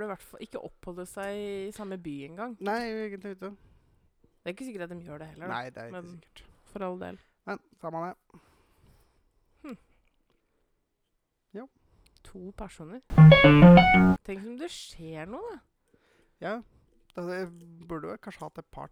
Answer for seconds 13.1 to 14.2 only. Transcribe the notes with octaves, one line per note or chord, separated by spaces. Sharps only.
D#3
C#5
D3
F3
F#5
F#2